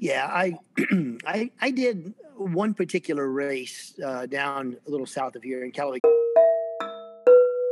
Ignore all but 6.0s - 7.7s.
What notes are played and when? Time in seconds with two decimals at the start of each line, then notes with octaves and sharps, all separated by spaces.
6.04 A#4
6.36 E5
6.80 E6
7.27 B4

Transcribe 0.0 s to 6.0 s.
Yeah, I I I did one particular race uh, down a little south of here in Callaway